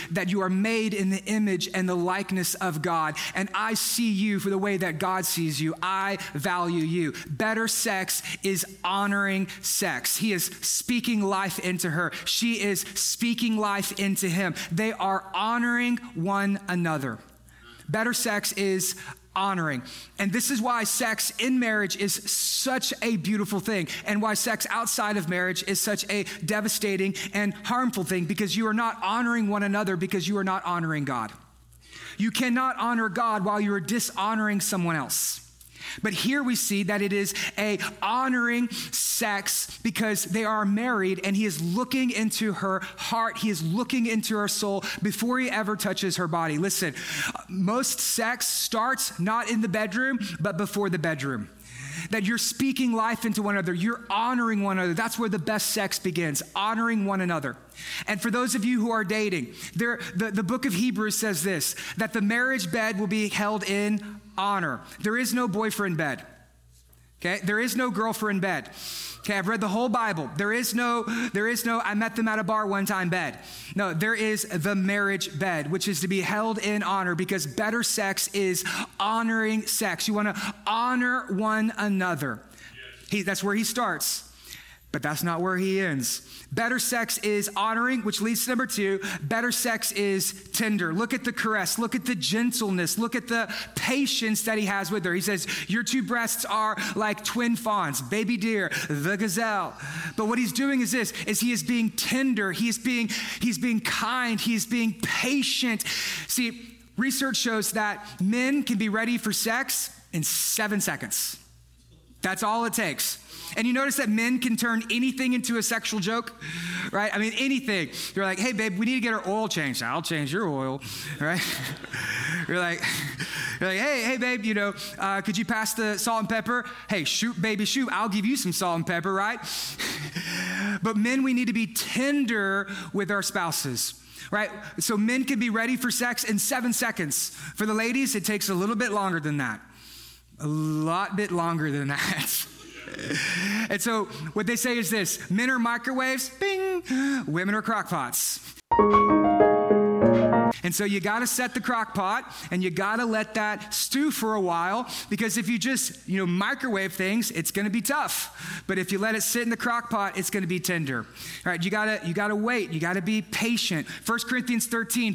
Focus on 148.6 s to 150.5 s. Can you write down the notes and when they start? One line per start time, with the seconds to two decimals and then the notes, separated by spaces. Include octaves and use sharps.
148.71 A#5
148.79 G#3 C#6
148.93 C#6
149.09 D#4 C#6
149.24 F5
149.40 G#4 D#5
149.70 G#3
150.01 A#2 C#5
150.22 D#5
150.32 A#3